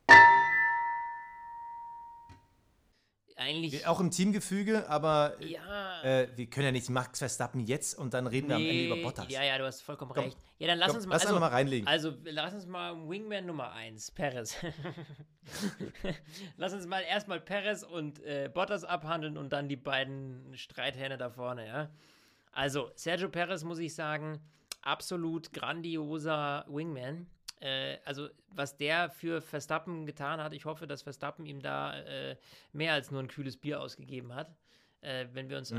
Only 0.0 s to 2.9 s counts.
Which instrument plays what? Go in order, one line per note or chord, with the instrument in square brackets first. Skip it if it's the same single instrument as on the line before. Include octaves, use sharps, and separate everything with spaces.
[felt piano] A#5 A6 B6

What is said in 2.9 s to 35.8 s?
eigentlich. Auch im Teamgefüge, aber ja. äh, wir können ja nicht Max Verstappen jetzt und dann reden wir am Ende über Bottas. Ja, ja, du hast vollkommen komm, recht. Ja, dann lass komm, uns mal, lass also, mal reinlegen. Also, lass uns mal Wingman Nummer 1, Perez. lass uns mal erstmal Perez und äh, Bottas abhandeln und dann die beiden Streithähne da vorne, ja. Also, Sergio Perez muss ich sagen, absolut grandioser Wingman äh, also was der für Verstappen getan hat, ich hoffe, dass Verstappen ihm da äh, mehr als nur ein kühles Bier ausgegeben hat. Äh, wenn wir uns mhm.